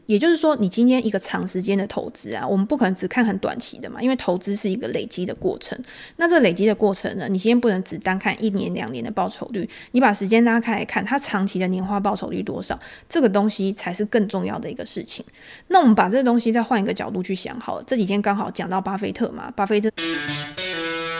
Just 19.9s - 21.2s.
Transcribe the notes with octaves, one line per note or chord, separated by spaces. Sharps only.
E3
D3
D3
F#3
E3